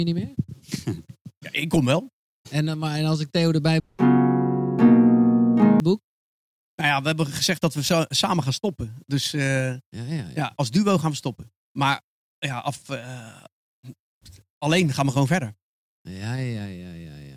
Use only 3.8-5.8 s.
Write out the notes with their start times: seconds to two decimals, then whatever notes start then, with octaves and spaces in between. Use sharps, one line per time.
3.99 C#3 F#3 B3 F4
4.79 B2 A#3 D#4
5.57 D#3 G#3 D#4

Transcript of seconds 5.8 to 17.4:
boek? Nou ja, we hebben gezegd dat we zo, samen gaan stoppen. Dus eh, Ja, ja, ja. ja, als duo gaan we stoppen. Maar ja, af, eh, alleen gaan we gewoon verder. Ja, ja, ja, ja, ja.